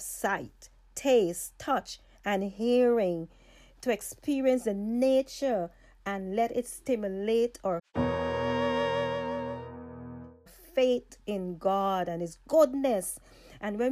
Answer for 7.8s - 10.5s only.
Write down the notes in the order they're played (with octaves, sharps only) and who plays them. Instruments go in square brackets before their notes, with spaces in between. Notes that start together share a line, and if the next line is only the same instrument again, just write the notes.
[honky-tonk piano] E2 B2 [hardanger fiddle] A#4 [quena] C#5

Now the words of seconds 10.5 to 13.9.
faith in God and His goodness. And when